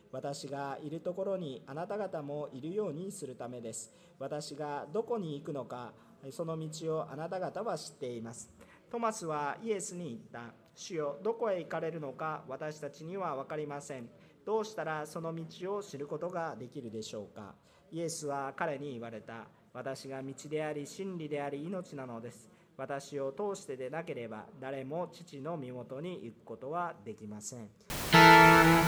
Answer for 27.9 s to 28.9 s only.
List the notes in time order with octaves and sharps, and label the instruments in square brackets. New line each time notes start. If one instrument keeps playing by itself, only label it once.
[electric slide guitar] E3 [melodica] A4 A#4 A5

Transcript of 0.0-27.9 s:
私がいるところにあなた方もいるようにするためです。私がどこに行くのかその道をあなた方は知っています。トマスはイエスに言った。主よどこへ行かれるのか私たちには分かりません。どうしたらその道を知ることができるでしょうか？イエスは彼に言われた。私が道であり真理であり命なのです。私を通してでなければ誰も父の身元に行くことはできません。